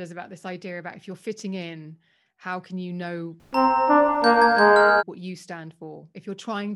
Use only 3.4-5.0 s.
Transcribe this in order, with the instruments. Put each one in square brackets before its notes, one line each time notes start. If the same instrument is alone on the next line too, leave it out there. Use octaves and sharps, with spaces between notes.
[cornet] C4 [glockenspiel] A#5
[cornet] D4
[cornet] A#3 [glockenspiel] G6
[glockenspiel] G#6
[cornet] G#3 [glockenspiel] G6
[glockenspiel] F6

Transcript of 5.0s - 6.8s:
what you stand for? If you're trying